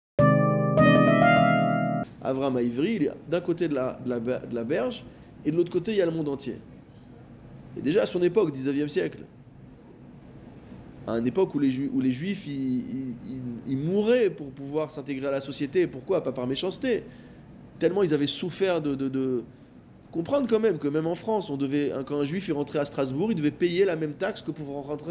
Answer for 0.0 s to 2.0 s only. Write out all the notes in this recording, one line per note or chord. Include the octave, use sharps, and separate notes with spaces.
C3 D#3 G#3 C4 D5
C3 E3 G#3 B3 D4 D#5
D5
D#5
E5
F5
C3 E3 G#3 C4 E5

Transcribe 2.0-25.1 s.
Avram Ivri, il est d'un côté de la, de, la, de la berge, et de l'autre côté, il y a le monde entier. Et déjà à son époque, 19e siècle, à une époque où les, où les Juifs ils, ils- mouraient pour pouvoir s'intégrer à la société. Pourquoi? Pas par méchanceté. Tellement ils avaient souffert de, de, de- Comprendre quand même que même en France, on devait, quand un Juif est rentré à Strasbourg, il devait payer la même taxe que pour rentrer